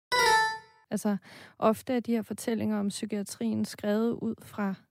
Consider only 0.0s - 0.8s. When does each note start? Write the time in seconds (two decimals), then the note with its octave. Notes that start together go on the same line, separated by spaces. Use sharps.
0.12 B4
0.19 A#4
0.26 A4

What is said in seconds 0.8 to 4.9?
Altså ofte er de her fortællinger om psykiatrien skrevet ud fra